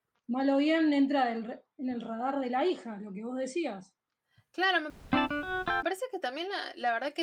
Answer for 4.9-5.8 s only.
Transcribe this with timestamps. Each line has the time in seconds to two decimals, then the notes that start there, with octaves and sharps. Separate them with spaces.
5.13 C4 D4 E4 D5 A5
5.30 D4
5.43 F#4
5.68 F4 A4 G5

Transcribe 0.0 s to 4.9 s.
mal o bien, entra del en el radar de la hija, lo que vos decías. Claro, me